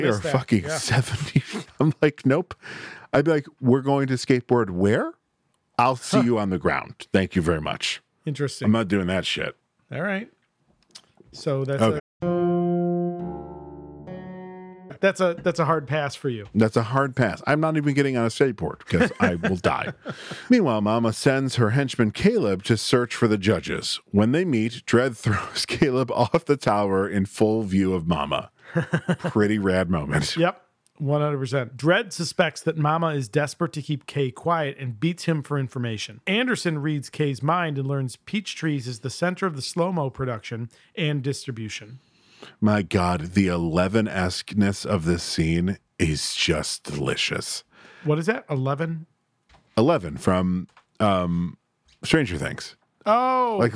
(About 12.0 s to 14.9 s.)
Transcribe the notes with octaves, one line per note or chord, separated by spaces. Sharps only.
F3
D2
F#3